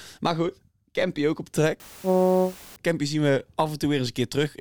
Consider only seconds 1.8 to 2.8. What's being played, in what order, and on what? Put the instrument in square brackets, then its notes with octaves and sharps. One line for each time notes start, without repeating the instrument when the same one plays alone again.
[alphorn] F#3